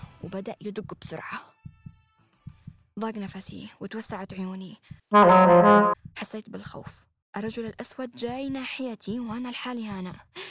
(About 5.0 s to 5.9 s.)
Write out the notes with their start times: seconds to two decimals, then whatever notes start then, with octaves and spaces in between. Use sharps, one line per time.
5.14 G#3
5.24 F3
5.30 F#3
5.46 F3
5.62 G#3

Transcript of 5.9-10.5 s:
حسيت بالخوف. الرجل الأسود جاي ناحيتي وأنا لحالي هنا.